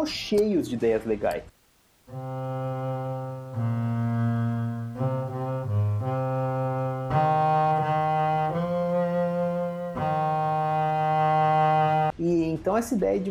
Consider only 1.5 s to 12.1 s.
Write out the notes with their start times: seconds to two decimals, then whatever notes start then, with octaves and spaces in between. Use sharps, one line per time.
2.11 C3
3.54 A#2
4.96 C3
5.32 C3
5.68 G#2
6.04 C3
7.10 D#3
7.82 D#3
8.53 F3
9.96 D#3